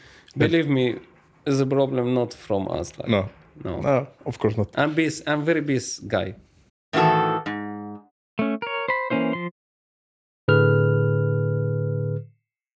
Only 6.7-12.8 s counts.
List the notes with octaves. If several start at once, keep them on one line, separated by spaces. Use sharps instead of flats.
A2 D#3 E3 F#4 A4
G#2
A3 C#4
A#4 C#5
C5 B5
E3 A#3 C#4 E4 C5
F3 C6
A2 D3 G#4 B4 F6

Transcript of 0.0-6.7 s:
believe me, is a problem not from us. Like, No. no. No, of course not. I'm peace. I'm very peace guy.